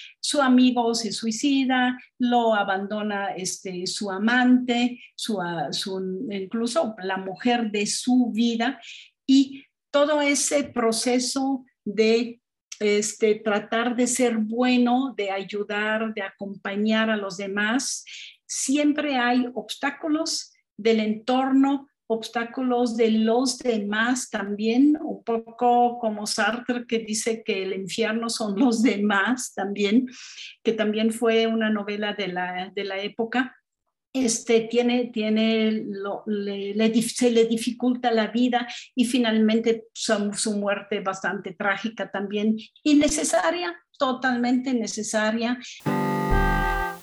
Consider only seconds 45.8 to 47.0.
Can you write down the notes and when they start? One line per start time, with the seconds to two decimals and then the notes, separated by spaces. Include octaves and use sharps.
45.86 D3 F3 G3 B3
46.31 D#1 G4